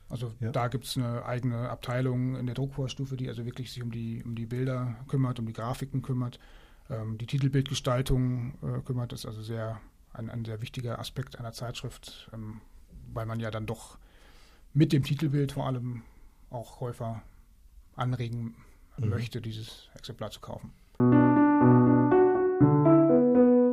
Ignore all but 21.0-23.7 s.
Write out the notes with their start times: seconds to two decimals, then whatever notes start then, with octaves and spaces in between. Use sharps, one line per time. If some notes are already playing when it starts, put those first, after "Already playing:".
Already playing: B2
21.12 D4
21.36 D4
21.61 B2
21.87 D4
22.11 F#4
22.35 F#4
22.60 D3
22.85 E4
23.09 B3
23.35 B3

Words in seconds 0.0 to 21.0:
Also ja. da gibt es eine eigene Abteilung in der Druckvorstufe, die also wirklich sich um die, um die Bilder kümmert, um die Grafiken kümmert, ähm, die Titelbildgestaltung äh, kümmert. Das ist also sehr ein, ein sehr wichtiger Aspekt einer Zeitschrift, ähm, weil man ja dann doch mit dem Titelbild vor allem auch Käufer anregen mhm. möchte, dieses Exemplar zu kaufen.